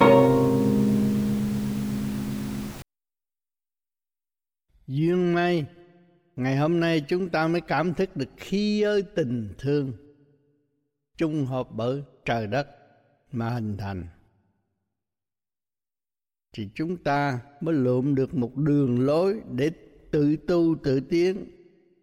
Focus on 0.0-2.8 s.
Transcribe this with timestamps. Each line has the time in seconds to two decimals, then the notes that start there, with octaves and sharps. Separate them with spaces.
0.01 C#2 G#2 C3 A#4 C#5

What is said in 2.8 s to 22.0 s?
Duyên may ngày hôm nay chúng ta mới cảm thức được khi ơi tình thương chung hợp bởi trời đất mà hình thành. Thì chúng ta mới lượm được một đường lối để tự tu, tự tiến,